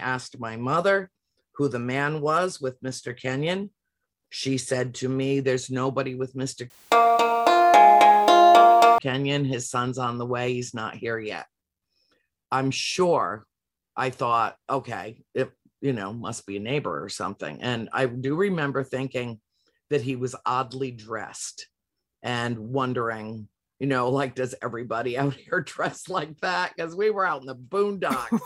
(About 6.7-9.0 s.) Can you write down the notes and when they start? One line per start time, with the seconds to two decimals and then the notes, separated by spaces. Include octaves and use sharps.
6.92 A#3
7.19 A#3
7.47 F4
7.74 G#3
8.01 G#3
8.28 F4
8.55 A#3
8.82 A#3